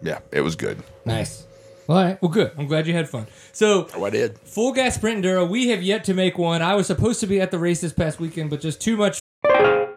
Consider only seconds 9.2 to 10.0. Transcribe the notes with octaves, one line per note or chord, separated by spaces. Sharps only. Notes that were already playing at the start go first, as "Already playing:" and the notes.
G#4 C5 D5 F5 G5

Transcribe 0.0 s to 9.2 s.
Yeah, it was good. Nice. All right. Well, good. I'm glad you had fun. So, Oh, I did. full gas sprint enduro. We have yet to make one. I was supposed to be at the race this past weekend, but just too much